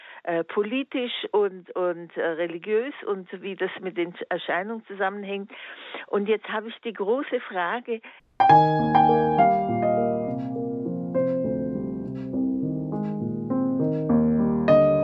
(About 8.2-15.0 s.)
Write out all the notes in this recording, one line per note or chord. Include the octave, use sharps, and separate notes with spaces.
G5
D#3 G#5
D#2
G5
A#3
G3 F5
A#2
D#5
A#3
C3
A#3
F3
C3 C5
D2
G3
C3
C2
D#3
G#3
A#2
C4
D#3
D#2
G3
D3 D#5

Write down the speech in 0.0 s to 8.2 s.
äh, politisch und, und äh, religiös und wie das mit den Erscheinungen zusammenhängt. Und jetzt habe ich die große Frage,